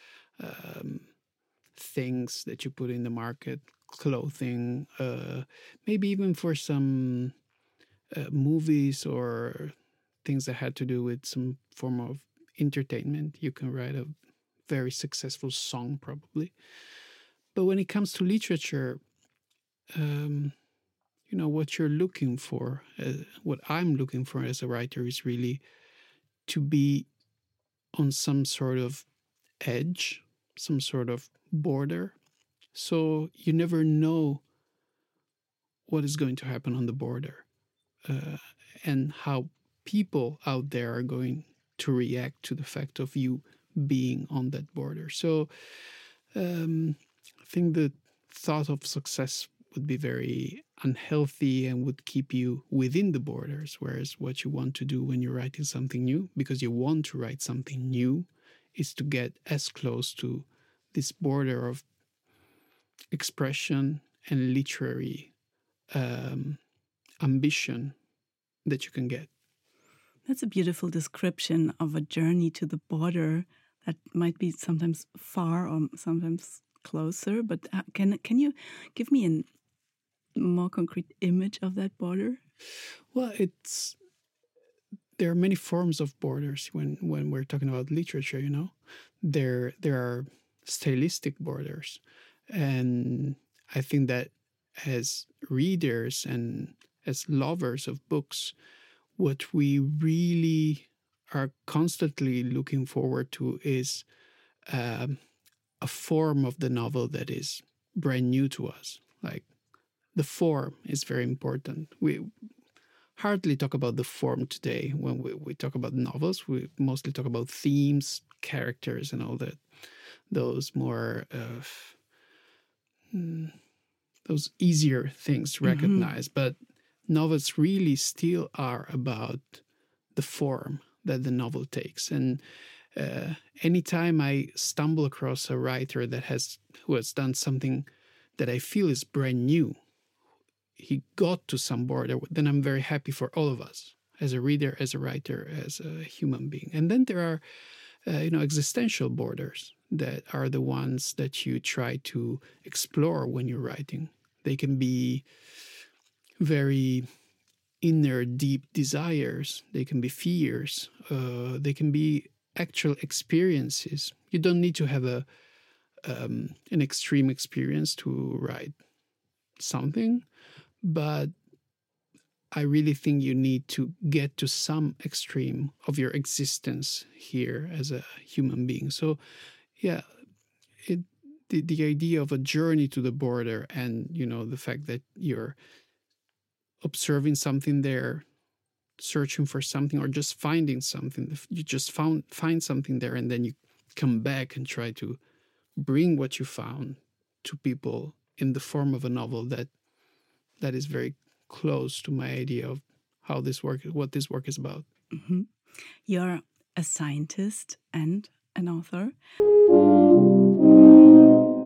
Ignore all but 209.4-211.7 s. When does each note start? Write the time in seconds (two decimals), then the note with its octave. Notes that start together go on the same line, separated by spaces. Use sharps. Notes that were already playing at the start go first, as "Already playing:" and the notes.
Already playing: G#4
209.69 G#2 G3 D4 F4
210.13 C3 G3
210.57 C3 G3 C4 D#4
211.02 B2 G#3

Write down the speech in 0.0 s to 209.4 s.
um, things that you put in the market, clothing, uh, maybe even for some uh, movies or things that had to do with some form of entertainment. You can write a very successful song, probably. But when it comes to literature, um, you know, what you're looking for, uh, what I'm looking for as a writer is really to be on some sort of edge, some sort of border. So you never know what is going to happen on the border uh, and how people out there are going to react to the fact of you being on that border. So um, I think the thought of success would be very unhealthy and would keep you within the borders. Whereas what you want to do when you're writing something new, because you want to write something new, is to get as close to this border of expression and literary um, ambition that you can get. That's a beautiful description of a journey to the border that might be sometimes far or sometimes closer. But uh, can can you give me a more concrete image of that border? Well, it's there are many forms of borders when when we're talking about literature. You know, there there are stylistic borders, and I think that as readers and as lovers of books, what we really are constantly looking forward to is um, a form of the novel that is brand new to us. Like the form is very important. We hardly talk about the form today when we, we talk about novels. We mostly talk about themes, characters, and all that. Those more uh, those easier things to recognize. Mm-hmm. But novels really still are about the form that the novel takes. And uh, anytime I stumble across a writer that has who has done something that I feel is brand new, he got to some border, then I'm very happy for all of us. as a reader, as a writer, as a human being. And then there are, uh, you know, existential borders that are the ones that you try to explore when you're writing. They can be very inner, deep desires. They can be fears. Uh, they can be actual experiences. You don't need to have a um, an extreme experience to write something, but I really think you need to get to some extreme of your existence here as a human being. So, yeah, it the, the idea of a journey to the border and you know the fact that you're observing something there searching for something or just finding something you just found find something there and then you come back and try to bring what you found to people in the form of a novel that that is very close to my idea of how this work what this work is about mm -hmm. you're a scientist and an author